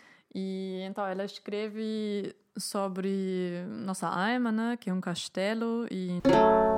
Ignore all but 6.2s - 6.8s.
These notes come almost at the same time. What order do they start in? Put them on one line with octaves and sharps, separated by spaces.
C#4 F#3 A3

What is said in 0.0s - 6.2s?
E então ela escreve sobre nossa alma, né, que é um castelo e